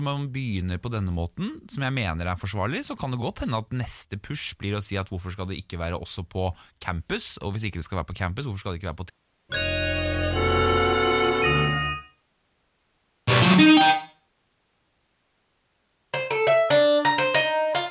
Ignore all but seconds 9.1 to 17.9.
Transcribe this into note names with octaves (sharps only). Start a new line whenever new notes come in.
F1 C#5 D#5 F#6 G#6 F7
B2 C#4 F4 A4 F#5
D2 D#6 A#6 D#7
B2 G3
F3 F#3
D#4
D#5 G5
C5
A4
E5
D4
A#5
C5
D#4
F4